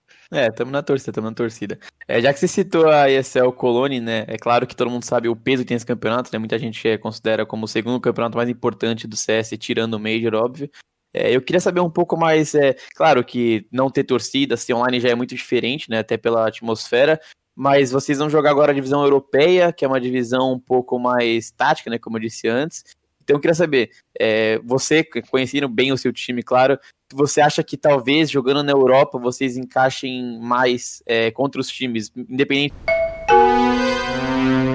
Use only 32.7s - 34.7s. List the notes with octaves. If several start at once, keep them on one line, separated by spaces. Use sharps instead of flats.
E5
B3 F#4 A#4 G#5
B4 C5 G6
C3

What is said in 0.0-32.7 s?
É, estamos na torcida, estamos na torcida. É, já que você citou a ESL Colônia, né? É claro que todo mundo sabe o peso que tem esse campeonato, né? Muita gente considera como o segundo campeonato mais importante do CS, tirando o Major, óbvio. É, eu queria saber um pouco mais, é, claro que não ter torcida, ser online já é muito diferente, né? Até pela atmosfera. Mas vocês vão jogar agora a divisão europeia, que é uma divisão um pouco mais tática, né? Como eu disse antes. Então eu queria saber, é, você conhecendo bem o seu time, claro, você acha que talvez jogando na Europa vocês encaixem mais é, contra os times, independente